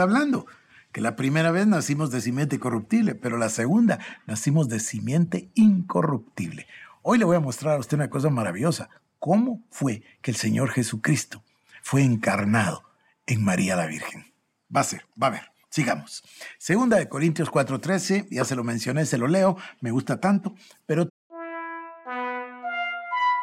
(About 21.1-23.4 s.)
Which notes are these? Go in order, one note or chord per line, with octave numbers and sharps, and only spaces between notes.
E4
B3
F5
B5